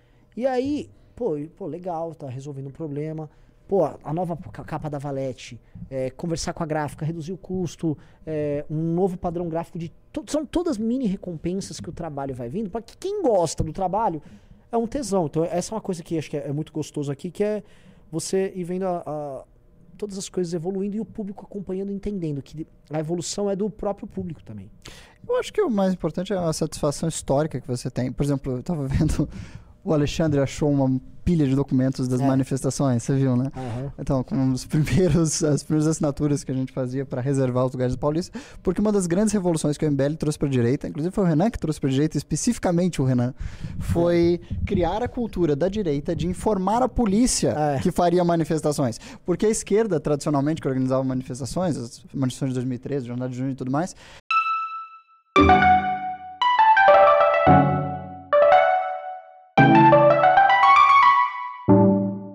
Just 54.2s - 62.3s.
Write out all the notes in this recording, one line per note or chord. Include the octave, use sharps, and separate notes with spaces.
E6
E2 D3 G3 D6
F#5
F#5
B5
A5
G5
D5
E5
D5
E5
E5
F#2 D3 F#3 C#4 F#5
D5
E5
F#5
C#3 E3 A3 E4 G5
A5
D5
E5
F#5
G5
B5
C#6
D6
C#6
B5
A2 G3 D4